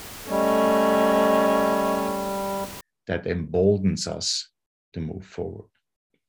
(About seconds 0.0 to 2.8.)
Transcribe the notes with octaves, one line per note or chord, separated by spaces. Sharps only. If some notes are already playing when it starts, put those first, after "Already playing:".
G3 A3 C#4 D#5